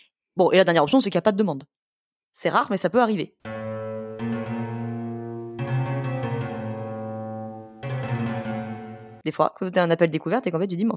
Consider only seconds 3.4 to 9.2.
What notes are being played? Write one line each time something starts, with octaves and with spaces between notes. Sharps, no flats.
A2
A#2
A2
A#2
C#3
C3
C#3
C3
A#2
A2
C#3
C3
A2
A#2
A#2
A2
A2